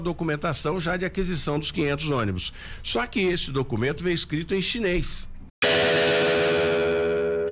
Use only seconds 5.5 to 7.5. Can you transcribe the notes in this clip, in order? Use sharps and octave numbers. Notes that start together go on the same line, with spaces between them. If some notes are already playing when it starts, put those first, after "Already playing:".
G#4 B4 D5 E5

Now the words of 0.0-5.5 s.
documentação já de aquisição dos 500 ônibus. Só que esse documento veio escrito em chinês.